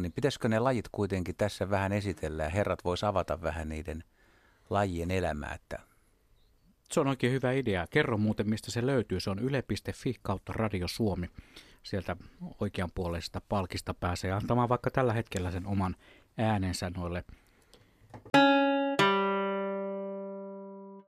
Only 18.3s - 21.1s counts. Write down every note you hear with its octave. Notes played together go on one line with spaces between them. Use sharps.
C#4
G3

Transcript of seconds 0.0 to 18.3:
niin pitäisikö ne lajit kuitenkin tässä vähän esitellä ja herrat vois avata vähän niiden lajien elämää, että se on oikein hyvä idea. Kerro muuten, mistä se löytyy. Se on yle.fi kautta Radio Suomi. Sieltä oikeanpuoleisesta palkista pääsee antamaan vaikka tällä hetkellä sen oman äänensä noille